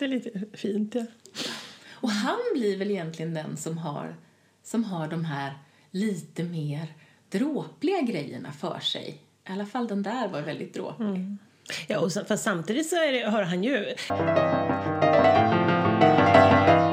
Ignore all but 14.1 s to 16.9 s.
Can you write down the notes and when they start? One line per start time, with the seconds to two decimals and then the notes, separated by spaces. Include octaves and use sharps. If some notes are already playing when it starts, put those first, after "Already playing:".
Already playing: G2 D#5 F5
14.19 E3
14.27 E5
14.36 E3 C#5 D#5
14.52 G2
14.69 G2
14.86 D#3
15.02 D#3 D#5 F5
15.13 D5 E5
15.19 G2
15.24 E5 F#5
15.35 A2 F5 G5
15.52 F3
15.68 F3
15.85 A2
16.01 D#3 E5 F#5
16.18 G2
16.26 F5
16.34 G2 E5 F#5
16.51 G2
16.67 E3 D#5 F5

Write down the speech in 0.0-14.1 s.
Det är lite fint, ja. Och han blir väl egentligen den som har, som har de här lite mer dråpliga grejerna för sig. I alla fall den där var väldigt dråplig. Ja, och så, fast samtidigt så det, har han ju,